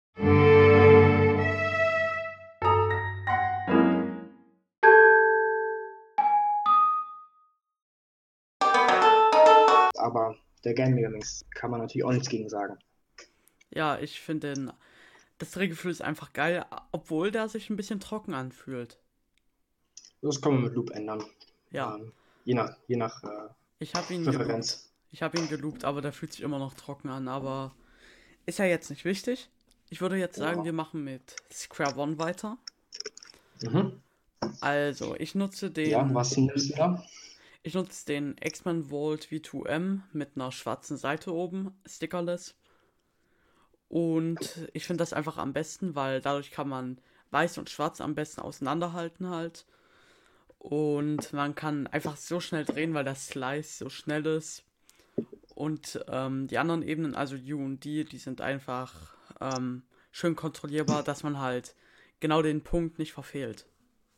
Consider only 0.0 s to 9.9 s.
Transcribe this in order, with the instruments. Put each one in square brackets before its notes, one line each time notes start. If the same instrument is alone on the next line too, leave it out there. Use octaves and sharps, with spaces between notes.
[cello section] G2 D3 A#3 A4
E5
[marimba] G2 D#6 [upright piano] A4 A#5
[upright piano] A#6
[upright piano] F#5 C6 A#6 [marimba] G5
[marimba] F#3 C4 E4 [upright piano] G#3 A#3 C#4
[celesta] G4 A4 A5 G6 G#6
G#5
D#6
[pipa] G4
B3
F#3
A4
D#4
A4
F#4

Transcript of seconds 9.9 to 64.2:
Aber der Game Megaminx kann man natürlich auch nichts gegen sagen. Ja, ich finde das Drehgefühl ist einfach geil, obwohl der sich ein bisschen trocken anfühlt. Das kann man mit Loop ändern. Ja. Ähm, je nach, je nach äh, ich hab ihn Präferenz. Geloopt. Ich habe ihn geloopt, aber der fühlt sich immer noch trocken an. Aber ist ja jetzt nicht wichtig. Ich würde jetzt sagen, ja. wir machen mit Square One weiter. Mhm. Also, ich nutze den. Ja, was nimmst du da? Ich nutze den X-Men Vault V2M mit einer schwarzen Seite oben, stickerless. Und ich finde das einfach am besten, weil dadurch kann man weiß und schwarz am besten auseinanderhalten halt. Und man kann einfach so schnell drehen, weil der Slice so schnell ist. Und ähm, die anderen Ebenen, also U und D, die sind einfach ähm, schön kontrollierbar, dass man halt genau den Punkt nicht verfehlt.